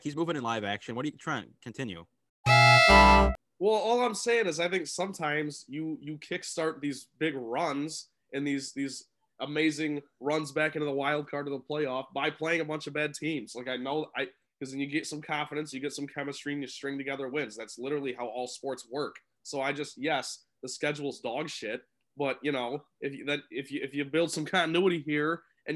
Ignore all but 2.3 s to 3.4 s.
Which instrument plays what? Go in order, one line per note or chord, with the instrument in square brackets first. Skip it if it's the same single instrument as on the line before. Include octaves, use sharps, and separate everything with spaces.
[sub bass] B2 [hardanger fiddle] E5 F5 [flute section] G#5
[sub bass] B1 [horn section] D3 E3 G3 [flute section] A5 B5